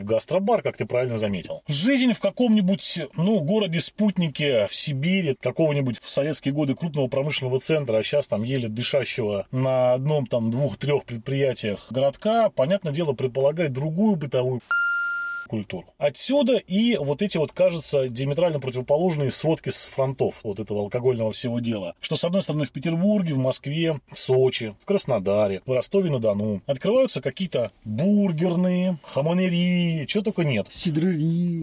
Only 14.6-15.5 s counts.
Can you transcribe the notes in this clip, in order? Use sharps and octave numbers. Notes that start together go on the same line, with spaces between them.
F6